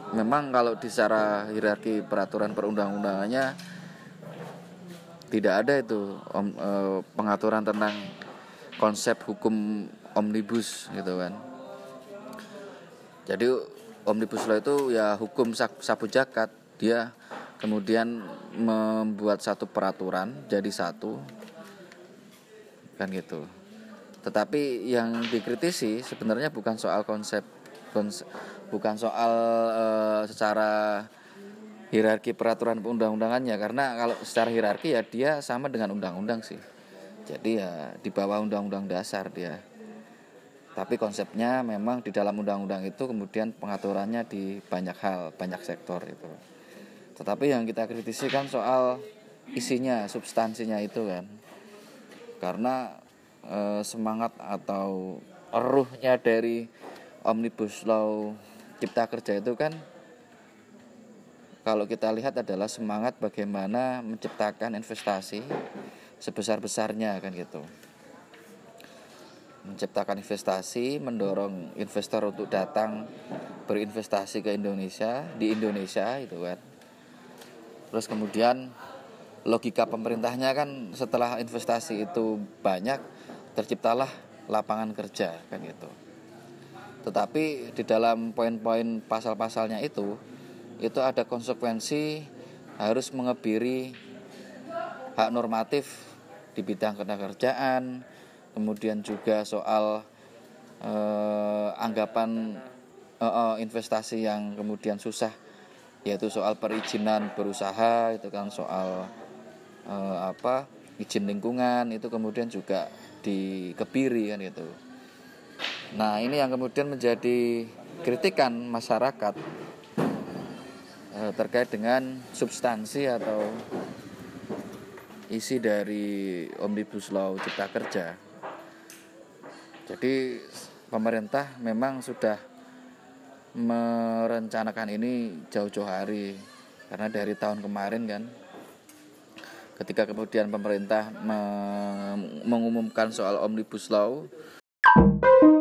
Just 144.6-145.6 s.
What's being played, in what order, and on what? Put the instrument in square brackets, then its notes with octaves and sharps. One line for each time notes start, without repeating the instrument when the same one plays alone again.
[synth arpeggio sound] A5 B5 G6
C2 D#3 G#3
[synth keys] B4 C5
D#4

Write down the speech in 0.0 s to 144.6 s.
memang kalau di secara hierarki peraturan perundang-undangannya tidak ada itu om, e, pengaturan tentang konsep hukum omnibus gitu kan. Jadi omnibus law itu ya hukum sapu jakat. Dia kemudian membuat satu peraturan jadi satu. Kan gitu. Tetapi yang dikritisi sebenarnya bukan soal konsep, konsep bukan soal e, secara hierarki peraturan undang-undangannya. Karena kalau secara hierarki ya dia sama dengan undang-undang sih. Jadi ya di bawah undang-undang dasar dia tapi konsepnya memang di dalam undang-undang itu kemudian pengaturannya di banyak hal banyak sektor itu. Tetapi yang kita kritisi kan soal isinya substansinya itu kan. Karena e, semangat atau ruhnya dari omnibus law cipta kerja itu kan kalau kita lihat adalah semangat bagaimana menciptakan investasi sebesar-besarnya kan gitu menciptakan investasi, mendorong investor untuk datang berinvestasi ke Indonesia, di Indonesia itu kan. Terus kemudian logika pemerintahnya kan setelah investasi itu banyak terciptalah lapangan kerja kan gitu. Tetapi di dalam poin-poin pasal-pasalnya itu itu ada konsekuensi harus mengebiri hak normatif di bidang ketenagakerjaan, kemudian juga soal eh, anggapan eh, eh, investasi yang kemudian susah yaitu soal perizinan berusaha itu kan soal eh, apa izin lingkungan itu kemudian juga dikebiri kan itu nah ini yang kemudian menjadi kritikan masyarakat eh, terkait dengan substansi atau isi dari omnibus law cipta kerja jadi pemerintah memang sudah merencanakan ini jauh-jauh hari karena dari tahun kemarin kan ketika kemudian pemerintah mengumumkan soal omnibus law